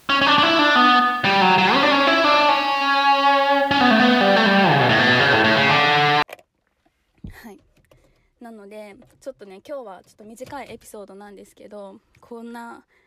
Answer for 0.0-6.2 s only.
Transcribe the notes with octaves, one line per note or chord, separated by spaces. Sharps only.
C#4
C#4
D4
D4
E4
D4
B3
G3
F#3
F#3
C#4
D4
C#4
E4
D4
C#4
C#4
B3
A3
B3
G3
A3
G3
C#3
B2
A2
B2
C#3
A2
A2
C#3
D3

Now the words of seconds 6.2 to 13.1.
はい。なのでちょっとね今日はちょっと短いエピソードなんですけどこんな